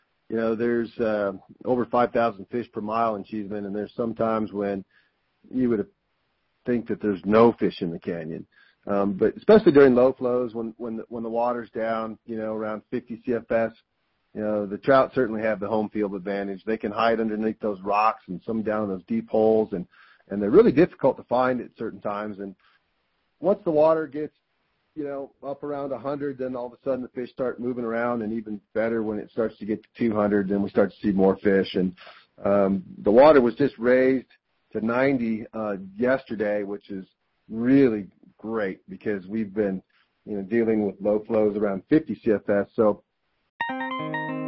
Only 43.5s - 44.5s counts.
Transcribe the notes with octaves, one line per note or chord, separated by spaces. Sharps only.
A#5
C4 G5
A#5
C6
D#3
A#5
C4